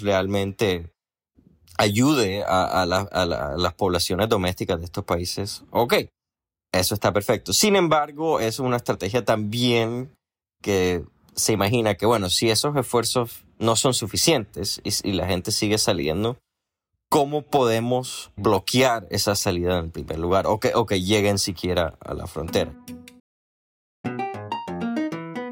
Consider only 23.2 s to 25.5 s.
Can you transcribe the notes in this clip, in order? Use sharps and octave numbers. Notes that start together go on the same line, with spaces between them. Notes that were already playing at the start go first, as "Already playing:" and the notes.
B2
G4
G#2
A#5
F2
A#3
D#4
E3
B3